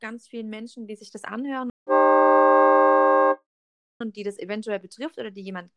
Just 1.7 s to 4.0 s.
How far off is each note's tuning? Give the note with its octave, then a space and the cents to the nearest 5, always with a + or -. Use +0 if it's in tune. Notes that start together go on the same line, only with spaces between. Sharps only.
D#4 -30 G4 +25 C5 +40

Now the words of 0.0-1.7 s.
ganz vielen Menschen, die sich das anhören